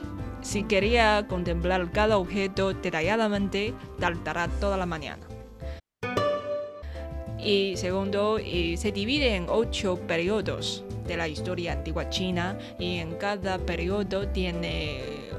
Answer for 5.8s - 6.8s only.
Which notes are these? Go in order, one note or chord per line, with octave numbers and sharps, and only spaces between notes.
B3
D5